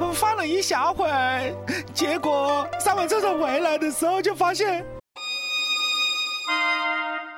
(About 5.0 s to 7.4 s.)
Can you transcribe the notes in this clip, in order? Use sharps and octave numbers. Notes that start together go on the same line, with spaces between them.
D#6
D#4 F5 C6